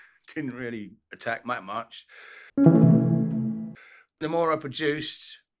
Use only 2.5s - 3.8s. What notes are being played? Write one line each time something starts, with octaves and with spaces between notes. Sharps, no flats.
C#4
E3
A3
C3
A3